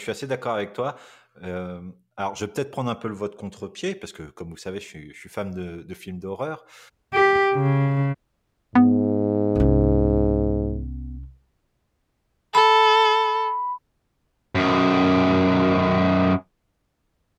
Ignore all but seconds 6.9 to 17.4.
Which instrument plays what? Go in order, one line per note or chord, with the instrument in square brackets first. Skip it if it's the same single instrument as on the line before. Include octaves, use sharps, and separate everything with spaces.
[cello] G4
C#3
[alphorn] G#2 [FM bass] B3
[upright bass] C2 C#4
[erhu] A4 [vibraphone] B5
[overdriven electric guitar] F#2 D#3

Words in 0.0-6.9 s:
Je suis assez d'accord avec toi. Euh, alors, je vais peut-être prendre un peu le vote contre-pied, parce que, comme vous savez, je suis, je suis fan de, de films d'horreur.